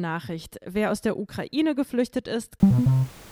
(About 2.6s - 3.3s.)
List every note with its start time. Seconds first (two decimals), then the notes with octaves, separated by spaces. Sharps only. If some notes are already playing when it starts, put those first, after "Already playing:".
2.63 G3
2.70 B2
2.78 B3
2.86 C3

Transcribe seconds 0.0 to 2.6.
Nachricht. Wer aus der Ukraine geflüchtet ist,